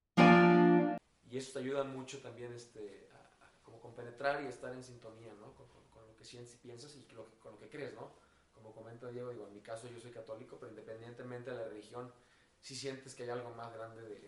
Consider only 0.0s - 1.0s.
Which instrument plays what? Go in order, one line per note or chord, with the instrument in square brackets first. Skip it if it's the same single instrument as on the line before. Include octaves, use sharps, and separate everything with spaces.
[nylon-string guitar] F3 A#3 D4 F4 D5 G#5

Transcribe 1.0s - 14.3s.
Y eso te ayuda mucho también este, a como compenetrar y estar en sintonía, ¿no? Con, con- con lo que sientes y piensas y lo con lo que crees, ¿no? Como comenta Diego, digo, en mi caso yo soy católico, pero independientemente de la religión, sí sientes que hay algo más grande de...